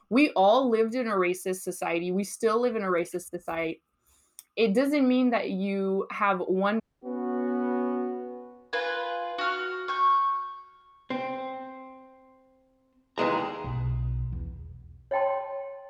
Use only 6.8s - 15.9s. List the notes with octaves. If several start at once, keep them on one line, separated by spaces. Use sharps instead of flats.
B3 C#4 F#4
F4 B4 G#5
F#4 F6
C#6 G6
C4
D#2 E3 G#3 A#5
B1
E2
C#5 D#5 G5 A5 C6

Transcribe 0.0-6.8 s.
"We all lived in a racist society, we still live in a racist society." It doesn't mean that you have one